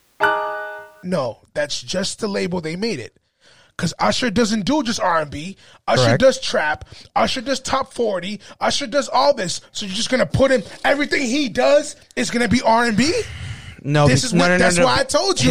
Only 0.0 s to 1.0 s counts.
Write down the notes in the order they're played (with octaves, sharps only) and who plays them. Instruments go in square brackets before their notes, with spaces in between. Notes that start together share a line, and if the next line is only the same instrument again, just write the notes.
[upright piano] G#4 D#5 A5 A#5 D6 F#6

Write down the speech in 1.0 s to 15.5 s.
No, that's just the label they made it. Because Usher doesn't do just R and B. Usher Correct. does trap. Usher does top forty. Usher does all this. So you're just gonna put him. Everything he does is gonna be R and B. No, This is no, what. no, no, that's why I told you.